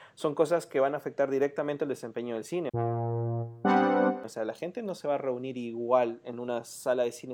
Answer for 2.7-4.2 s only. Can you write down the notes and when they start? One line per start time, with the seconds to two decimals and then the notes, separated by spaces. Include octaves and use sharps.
2.73 A#2
3.64 G3 B3 C4 D4 F#5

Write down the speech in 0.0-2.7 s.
son cosas que van a afectar directamente el desempeño del cine.